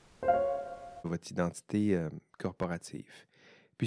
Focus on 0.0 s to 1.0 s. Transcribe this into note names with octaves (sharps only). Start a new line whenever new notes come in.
C5
F5
C#5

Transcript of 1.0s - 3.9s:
votre identité euh, corporative. Puis